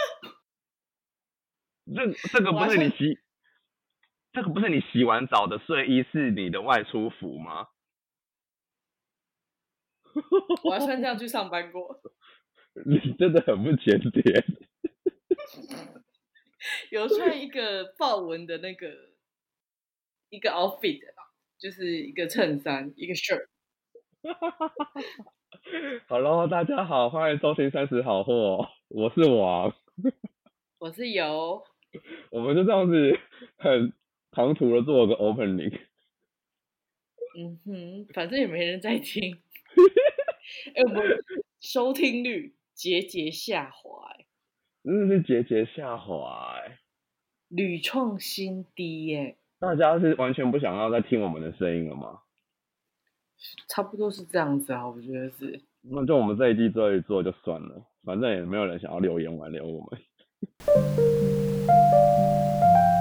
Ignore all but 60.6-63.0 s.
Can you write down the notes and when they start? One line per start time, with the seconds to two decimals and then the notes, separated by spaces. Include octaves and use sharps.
60.68 D5
60.75 F2 D3 G3 C5
60.98 A#4
61.21 F2 D3 G3
61.69 F2 D3 G3 F5
61.93 D5
62.15 F2 D3 G3
62.62 G2 F3 F5
62.75 G5